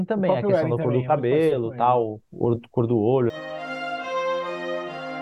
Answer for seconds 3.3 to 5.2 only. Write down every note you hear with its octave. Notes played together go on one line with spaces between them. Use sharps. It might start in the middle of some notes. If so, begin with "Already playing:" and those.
Already playing: D#3 C4 D#5
F5
F3 C4 C5
D#5
D#3 C4 F5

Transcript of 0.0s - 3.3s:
também, a próprio questão Eren da cor também, do é cabelo, tal, cor, cor do olho,